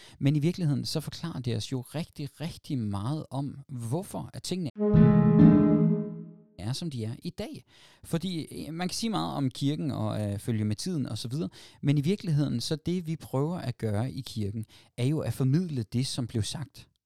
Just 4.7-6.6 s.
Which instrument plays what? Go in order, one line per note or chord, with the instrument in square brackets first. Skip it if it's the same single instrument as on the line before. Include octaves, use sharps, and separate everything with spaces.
[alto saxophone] G#3
[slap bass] C3 E3 A3
E3 A3 D4